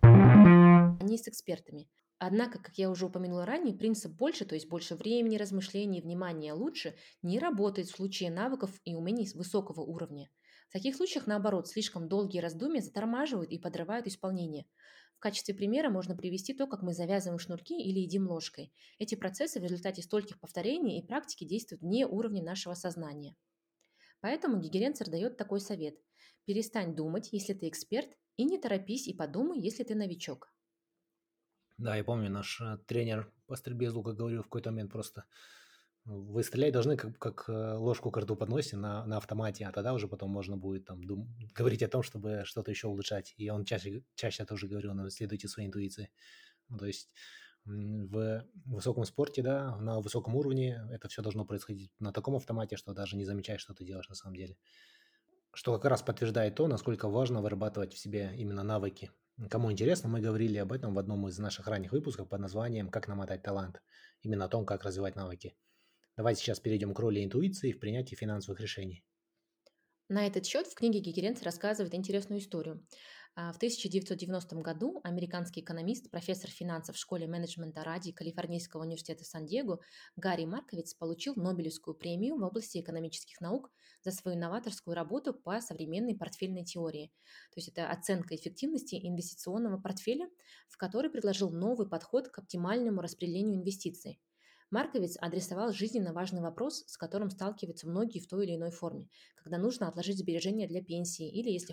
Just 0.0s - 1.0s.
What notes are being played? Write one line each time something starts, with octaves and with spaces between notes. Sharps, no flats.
A#2
G3
B2
G#3
F3